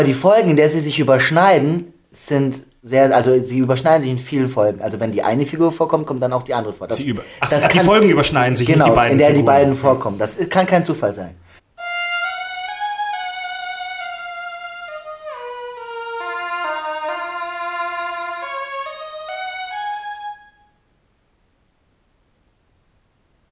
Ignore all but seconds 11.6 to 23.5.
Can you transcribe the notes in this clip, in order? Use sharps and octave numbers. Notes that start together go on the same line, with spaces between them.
F5
F#5
G#5
F#5
F5
D#5
B4
A#4
F4
D#4
F4
C#5
D#5
F#5
G#5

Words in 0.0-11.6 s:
die Folgen, in der sie sich überschneiden, sind sehr, also sie überschneiden sich in vielen Folgen. Also wenn die eine Figur vorkommt, kommt dann auch die andere vor. Das, Sie über Ach, das ach, die Folgen überschneiden sich, genau, nicht die beiden in der die Figuren. beiden vorkommen. Das kann kein Zufall sein.